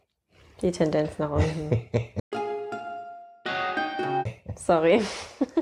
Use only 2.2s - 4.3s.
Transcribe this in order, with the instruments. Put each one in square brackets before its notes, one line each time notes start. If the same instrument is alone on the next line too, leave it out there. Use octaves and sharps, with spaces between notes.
[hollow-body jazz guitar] G#4 F5 G#5
F5
[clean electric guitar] F#4 G#4 C#5 [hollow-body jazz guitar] D#5
[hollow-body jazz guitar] D#4 [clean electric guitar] G5
[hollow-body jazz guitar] C#3 F#4